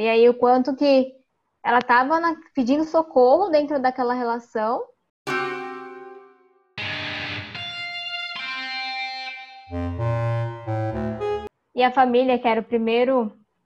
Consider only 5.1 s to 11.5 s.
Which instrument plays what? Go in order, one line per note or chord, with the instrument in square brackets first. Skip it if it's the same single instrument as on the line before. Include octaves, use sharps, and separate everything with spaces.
[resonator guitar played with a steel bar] C4 F#4 G4
[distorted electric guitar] G2 G#3
F5
G5 C6
[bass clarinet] F2
A#2
A2
D2
G#4